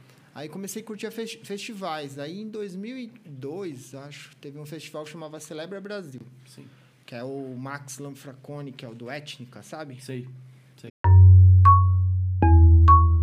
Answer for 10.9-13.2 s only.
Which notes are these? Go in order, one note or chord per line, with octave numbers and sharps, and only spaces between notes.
F#2
C#6
E2
C#6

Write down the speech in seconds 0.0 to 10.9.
Aí comecei a curtir a fes- festivais. Aí em 2002, acho, teve um festival que chamava Celebra Brasil, Sim. que é o Max Lanfracone, que é o do Étnica, sabe? Sei. sei.